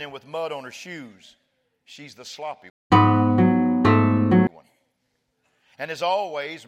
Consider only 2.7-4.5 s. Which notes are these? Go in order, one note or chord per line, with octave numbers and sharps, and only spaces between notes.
G#2 B3
F#3
G#2 A3
F#3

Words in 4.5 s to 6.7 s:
one. And as always,